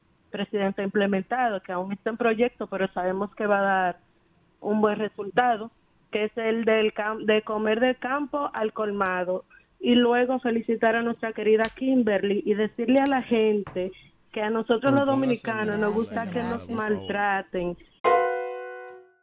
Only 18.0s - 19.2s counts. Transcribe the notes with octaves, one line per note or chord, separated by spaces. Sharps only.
F#4 B4 F5 C6